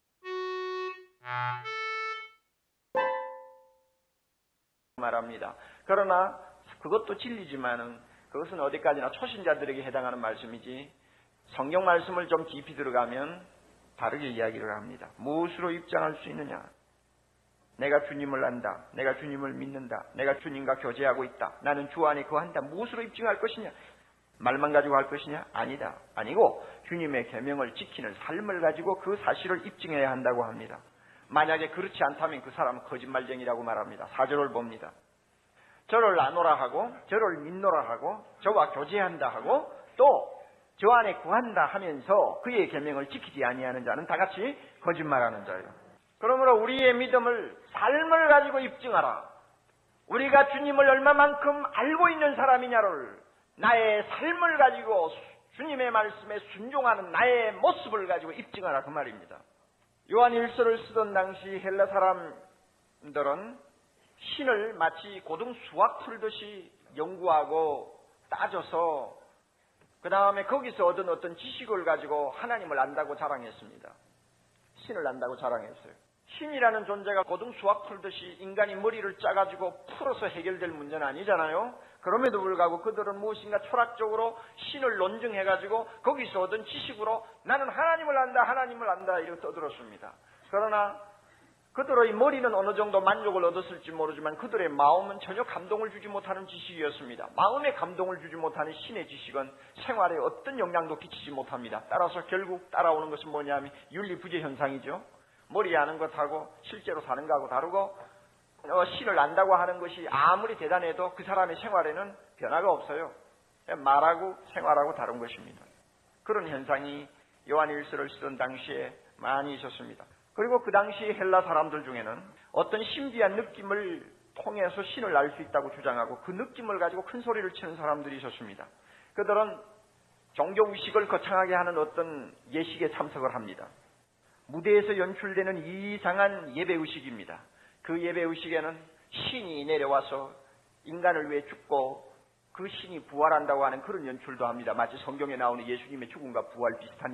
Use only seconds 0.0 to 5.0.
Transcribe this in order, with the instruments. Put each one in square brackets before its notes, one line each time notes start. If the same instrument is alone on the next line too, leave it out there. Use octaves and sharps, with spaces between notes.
[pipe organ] F#4
B2
A4
[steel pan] C5 A5 B5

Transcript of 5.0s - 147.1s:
말합니다. 그러나 그것도 진리지만은 그것은 어디까지나 초신자들에게 해당하는 말씀이지 성경 말씀을 좀 깊이 들어가면 다르게 이야기를 합니다. 무엇으로 입장할 수 있느냐? 내가 주님을 안다. 내가 주님을 믿는다. 내가 주님과 교제하고 있다. 나는 주 안에 거한다. 무엇으로 입증할 것이냐? 말만 가지고 할 것이냐? 아니다. 아니고 주님의 계명을 지키는 삶을 가지고 그 사실을 입증해야 한다고 합니다. 만약에 그렇지 않다면 그 사람은 거짓말쟁이라고 말합니다. 사절을 봅니다. 저를 나노라 하고 저를 믿노라 하고 저와 교제한다 하고 또저 안에 구한다 하면서 그의 계명을 지키지 아니하는 자는 다 같이 거짓말하는 자예요. 그러므로 우리의 믿음을 삶을 가지고 입증하라. 우리가 주님을 얼마만큼 알고 있는 사람이냐를 나의 삶을 가지고 주님의 말씀에 순종하는 나의 모습을 가지고 입증하라 그 말입니다. 요한 일서를 쓰던 당시 헬라 사람들은 신을 마치 고등 수학 풀듯이 연구하고 따져서 그 다음에 거기서 얻은 어떤 지식을 가지고 하나님을 안다고 자랑했습니다. 신을 안다고 자랑했어요. 신이라는 존재가 고등 수학 풀듯이 인간이 머리를 짜가지고 풀어서 해결될 문제는 아니잖아요. 그럼에도 불구하고 그들은 무엇인가 철학적으로 신을 논증해가지고 거기서 얻은 지식으로 나는 하나님을 안다, 하나님을 안다 이렇게 떠들었습니다. 그러나 그들의 머리는 어느 정도 만족을 얻었을지 모르지만 그들의 마음은 전혀 감동을 주지 못하는 지식이었습니다. 마음에 감동을 주지 못하는 신의 지식은 생활에 어떤 영향도 끼치지 못합니다. 따라서 결국 따라오는 것은 뭐냐면 윤리 부재 현상이죠. 머리에 아는 것하고 실제로 사는 것하고 다르고 어, 신을 안다고 하는 것이 아무리 대단해도 그 사람의 생활에는 변화가 없어요. 말하고 생활하고 다른 것입니다. 그런 현상이 요한일서를 쓰던 당시에 많이 있었습니다. 그리고 그 당시 헬라 사람들 중에는 어떤 신비한 느낌을 통해서 신을 알수 있다고 주장하고 그 느낌을 가지고 큰 소리를 치는 사람들이 있었습니다. 그들은 종교 의식을 거창하게 하는 어떤 예식에 참석을 합니다. 무대에서 연출되는 이상한 예배 의식입니다. 그 예배 의식에는 신이 내려와서 인간을 위해 죽고 그 신이 부활한다고 하는 그런 연출도 합니다. 마치 성경에 나오는 예수님의 죽음과 부활 비슷한